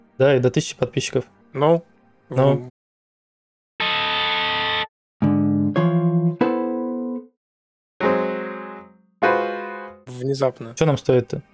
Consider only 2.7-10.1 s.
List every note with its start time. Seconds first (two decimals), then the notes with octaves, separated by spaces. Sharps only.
3.81 A4 D#5
5.22 G#2 D3
5.76 E3 F3 F4 C#5
6.41 B3 E4 A4 B4 C5 F#5
8.00 F#3 G#3 C4
9.22 G#3 F4 F#4 B4 C5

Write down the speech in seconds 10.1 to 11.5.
внезапно. Что нам стоит-то?